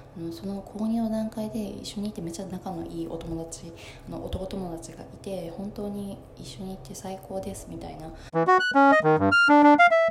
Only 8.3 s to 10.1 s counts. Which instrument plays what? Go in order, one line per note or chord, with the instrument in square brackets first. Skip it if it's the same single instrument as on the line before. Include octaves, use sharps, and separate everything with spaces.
[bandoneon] E3
F#4
F#6
C#4
D#5
D#3
G2
F6
D4
D4
F5
E5